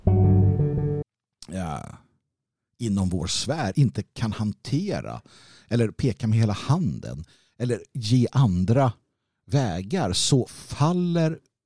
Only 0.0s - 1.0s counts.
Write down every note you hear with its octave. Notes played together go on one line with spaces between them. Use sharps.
G2 F#3
D3
D3
D3
D3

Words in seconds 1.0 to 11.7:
ja, inom vår sfär inte kan hantera eller peka med hela handen eller ge andra vägar så faller